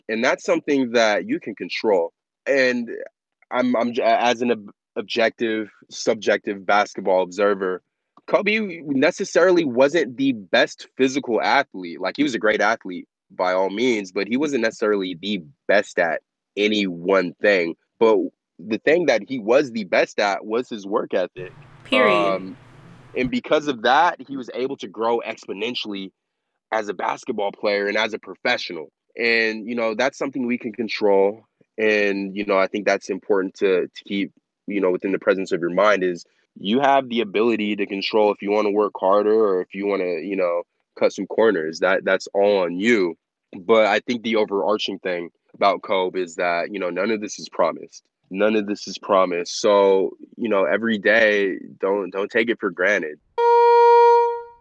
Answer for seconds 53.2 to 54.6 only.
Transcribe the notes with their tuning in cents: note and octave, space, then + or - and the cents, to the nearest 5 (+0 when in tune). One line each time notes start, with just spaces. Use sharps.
A#4 +25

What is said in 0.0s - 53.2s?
and that's something that you can control. And I'm I'm as an objective, subjective basketball observer. Kobe necessarily wasn't the best physical athlete. Like he was a great athlete by all means, but he wasn't necessarily the best at any one thing. But the thing that he was the best at was his work ethic. Period. Um, and because of that, he was able to grow exponentially as a basketball player and as a professional. And you know, that's something we can control. And you know, I think that's important to to keep, you know, within the presence of your mind is you have the ability to control if you want to work harder or if you want to, you know, cut some corners. That that's all on you. But I think the overarching thing about Kobe is that, you know, none of this is promised. None of this is promised. So, you know, every day don't don't take it for granted.